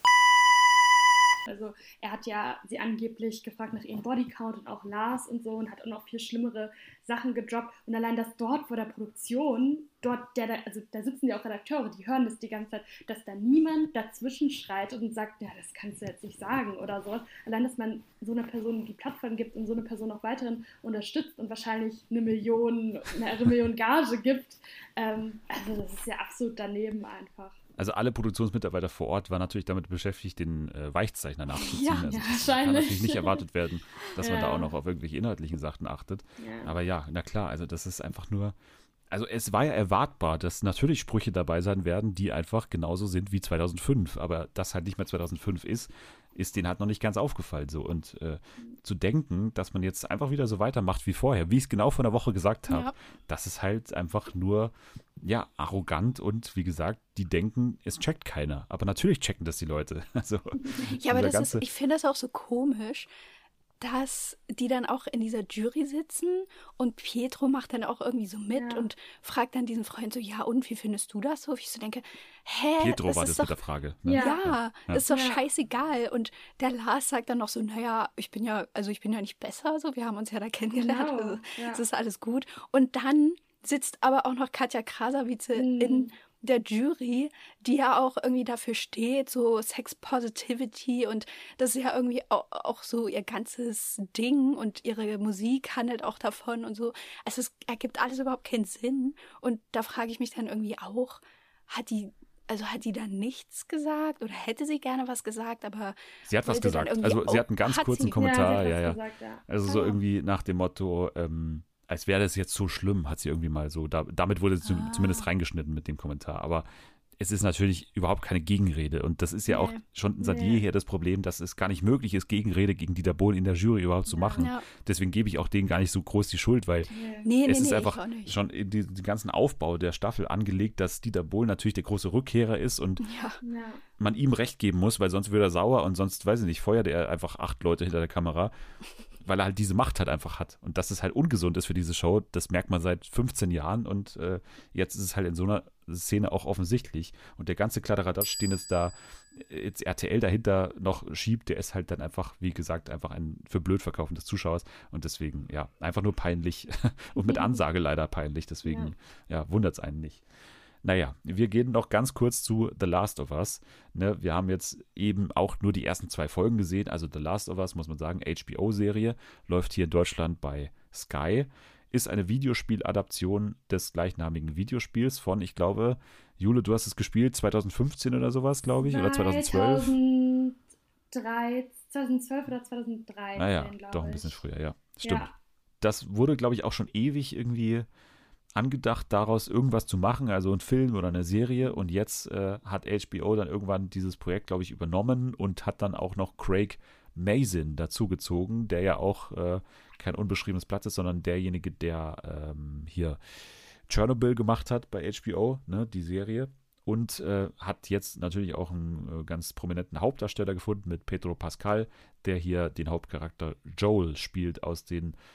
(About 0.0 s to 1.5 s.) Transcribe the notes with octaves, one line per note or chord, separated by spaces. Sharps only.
B5 B6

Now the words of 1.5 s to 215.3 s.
Also er hat ja sie angeblich gefragt nach ihrem Bodycount und auch Lars und so und hat auch noch viel schlimmere Sachen gedroppt. Und allein das dort vor der Produktion dort, der, also da sitzen ja auch Redakteure, die hören das die ganze Zeit, dass da niemand dazwischen schreit und sagt, ja, das kannst du jetzt nicht sagen oder so. Allein, dass man so einer Person die Plattform gibt und so eine Person auch weiterhin unterstützt und wahrscheinlich eine Million, eine Million Gage gibt. Ähm, also das ist ja absolut daneben einfach. Also alle Produktionsmitarbeiter vor Ort waren natürlich damit beschäftigt, den äh, Weichzeichner nachzuziehen. Ja, also ja, das kann natürlich nicht erwartet werden, dass ja. man da auch noch auf irgendwelche inhaltlichen Sachen achtet. Ja. Aber ja, na klar, also das ist einfach nur, also es war ja erwartbar, dass natürlich Sprüche dabei sein werden, die einfach genauso sind wie 2005. Aber das halt nicht mehr 2005 ist, ist denen halt noch nicht ganz aufgefallen. So und äh, zu denken, dass man jetzt einfach wieder so weitermacht wie vorher, wie ich es genau vor einer Woche gesagt habe, ja. das ist halt einfach nur ja arrogant und wie gesagt, die denken, es checkt keiner. Aber natürlich checken das die Leute. Also, ja, aber das ist, ich finde das auch so komisch dass die dann auch in dieser Jury sitzen und Pietro macht dann auch irgendwie so mit ja. und fragt dann diesen Freund so, ja und, wie findest du das so? Ich so denke, hä? Pietro das war das doch, mit der Frage. Ne? Ja, ja, ja, ist doch scheißegal. Und der Lars sagt dann noch so, naja, ich bin ja, also ich bin ja nicht besser, so, wir haben uns ja da kennengelernt, genau. also, es ist alles gut. Und dann sitzt aber auch noch Katja Krasavice mhm. in der Jury, die ja auch irgendwie dafür steht, so Sex Positivity und das ist ja irgendwie auch, auch so ihr ganzes Ding und ihre Musik handelt auch davon und so. Also es ergibt alles überhaupt keinen Sinn und da frage ich mich dann irgendwie auch, hat die also hat die dann nichts gesagt oder hätte sie gerne was gesagt, aber sie hat was gesagt. Also sie hat einen ganz kurzen Kommentar, ja, ja. Ja. Also so irgendwie nach dem Motto, ähm, als wäre das jetzt so schlimm, hat sie irgendwie mal so, da, damit wurde sie ah. zumindest reingeschnitten mit dem Kommentar. Aber es ist natürlich überhaupt keine Gegenrede. Und das ist ja nee. auch schon seit nee. jeher das Problem, dass es gar nicht möglich ist, Gegenrede gegen Dieter Bohlen in der Jury überhaupt zu machen. Ja. Deswegen gebe ich auch denen gar nicht so groß die Schuld, weil nee. es ist einfach schon in den ganzen Aufbau der Staffel angelegt, dass Dieter Bohlen natürlich der große Rückkehrer ist und ja. man ihm recht geben muss, weil sonst würde er sauer und sonst, weiß ich nicht, feuert er einfach acht Leute hinter der Kamera weil er halt diese Macht halt einfach hat. Und dass es halt ungesund ist für diese Show, das merkt man seit 15 Jahren und äh, jetzt ist es halt in so einer Szene auch offensichtlich. Und der ganze Kladderadatsch, den es da jetzt RTL dahinter noch schiebt, der ist halt dann einfach, wie gesagt, einfach ein für blöd verkaufen des Zuschauers. Und deswegen, ja, einfach nur peinlich und mit Ansage leider peinlich. Deswegen, ja, ja wundert es einen nicht. Naja, wir gehen noch ganz kurz zu The Last of Us. Ne, wir haben jetzt eben auch nur die ersten zwei Folgen gesehen. Also The Last of Us, muss man sagen, HBO-Serie, läuft hier in Deutschland bei Sky. Ist eine Videospieladaption des gleichnamigen Videospiels von, ich glaube, Jule, du hast es gespielt, 2015 oder sowas, glaube ich, oder 2012? 2003, 2012 oder 2013, naja, doch ein bisschen früher, ja. Stimmt. Ja. Das wurde, glaube ich, auch schon ewig irgendwie angedacht, daraus irgendwas zu machen, also ein Film oder eine Serie. Und jetzt äh, hat HBO dann irgendwann dieses Projekt, glaube ich, übernommen und hat dann auch noch Craig Mazin dazugezogen, der ja auch äh, kein unbeschriebenes Blatt ist, sondern derjenige, der ähm, hier Chernobyl gemacht hat bei HBO, ne, die Serie und äh, hat jetzt natürlich auch einen äh, ganz prominenten Hauptdarsteller gefunden mit Pedro Pascal, der hier den Hauptcharakter Joel spielt aus den